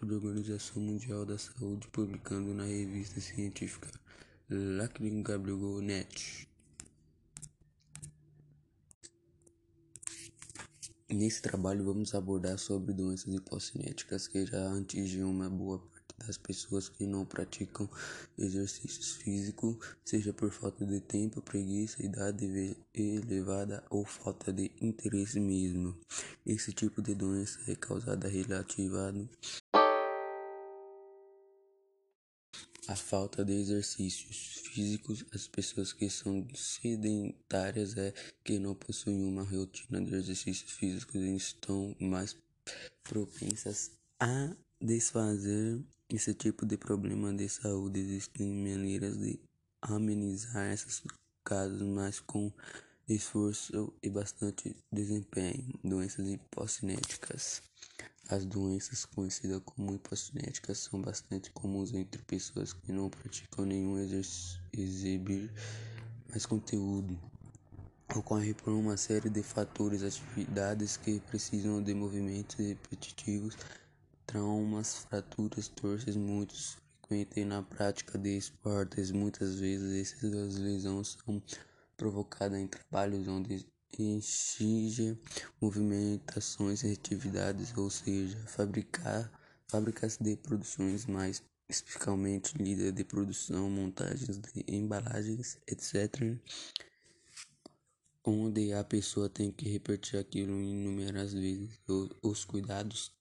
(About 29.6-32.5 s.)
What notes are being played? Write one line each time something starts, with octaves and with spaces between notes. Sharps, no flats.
D#4 G4 A4 C#5